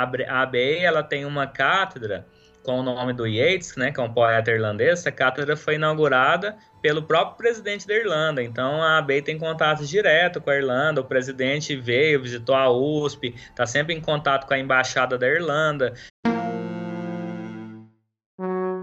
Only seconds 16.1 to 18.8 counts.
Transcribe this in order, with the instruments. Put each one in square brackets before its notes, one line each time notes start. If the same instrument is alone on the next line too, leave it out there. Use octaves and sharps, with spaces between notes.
[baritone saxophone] A2 [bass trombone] F3 [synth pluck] A#3
[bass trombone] F#3